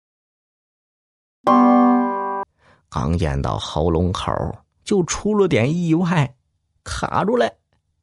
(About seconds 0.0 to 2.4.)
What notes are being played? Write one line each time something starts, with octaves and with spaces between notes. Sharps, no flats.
G3 B3 C6 C#6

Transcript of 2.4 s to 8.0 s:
刚咽到喉咙口，就出了点意外，卡住了。